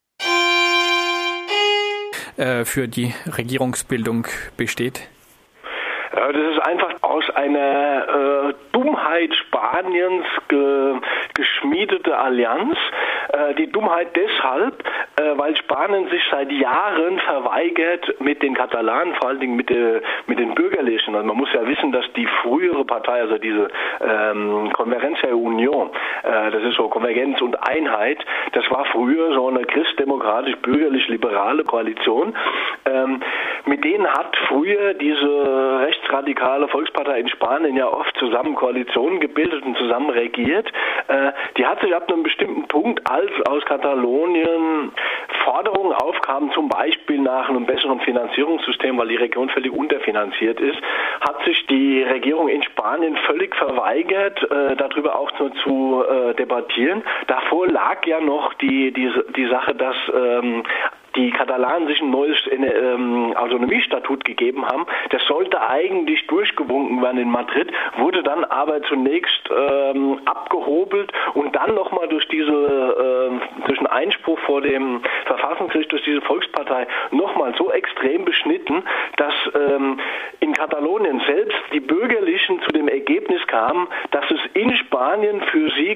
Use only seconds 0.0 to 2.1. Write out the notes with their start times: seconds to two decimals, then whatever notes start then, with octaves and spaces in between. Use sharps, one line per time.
0.20 F4 G5
1.48 G#4